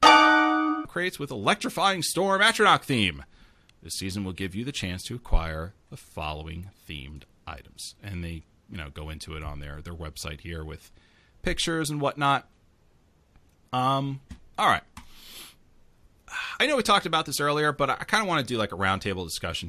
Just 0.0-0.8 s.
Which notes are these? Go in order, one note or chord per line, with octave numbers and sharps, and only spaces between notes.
D#4 F#5 A5 D6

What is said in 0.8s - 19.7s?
crates with electrifying storm atronach theme. This season will give you the chance to acquire the following themed items, and they you know go into it on their their website here with pictures and whatnot. Um, all right. I know we talked about this earlier, but I kind of want to do like a roundtable discussion